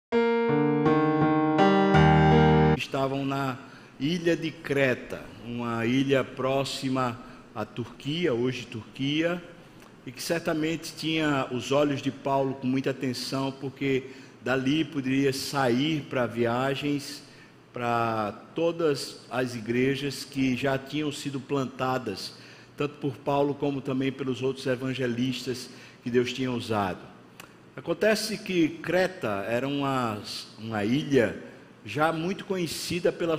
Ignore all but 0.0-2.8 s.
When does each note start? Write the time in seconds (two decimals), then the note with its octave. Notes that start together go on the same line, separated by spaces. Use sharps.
0.12 A#3
0.49 D3
0.85 D#3
1.21 D#3
1.58 G3
1.94 D#2
2.31 A#3